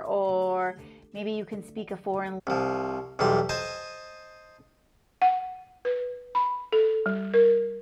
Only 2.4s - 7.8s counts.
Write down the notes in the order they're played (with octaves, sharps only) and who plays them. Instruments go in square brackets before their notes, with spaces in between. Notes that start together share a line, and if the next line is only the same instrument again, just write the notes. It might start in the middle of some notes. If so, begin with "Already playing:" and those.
[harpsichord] C2 F3
B1 E2 G3 C6
C5 D#5 G#5 A5
[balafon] F#5
B4
B5
A4
G3
A#4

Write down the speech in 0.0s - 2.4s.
or maybe you can speak a foreign